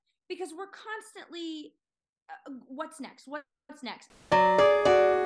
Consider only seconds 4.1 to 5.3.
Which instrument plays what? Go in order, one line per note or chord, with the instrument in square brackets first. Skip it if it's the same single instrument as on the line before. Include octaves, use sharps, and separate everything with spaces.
[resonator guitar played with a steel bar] F#3 [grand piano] D5
[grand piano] G#4 [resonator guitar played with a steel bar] D5
[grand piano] F#4 [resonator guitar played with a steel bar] D5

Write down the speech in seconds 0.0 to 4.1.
because we're constantly uh, what's next? What, what's next?